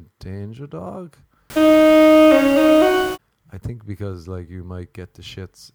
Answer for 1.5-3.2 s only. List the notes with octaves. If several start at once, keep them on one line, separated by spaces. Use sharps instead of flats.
D#4
C#4
D#4
F#4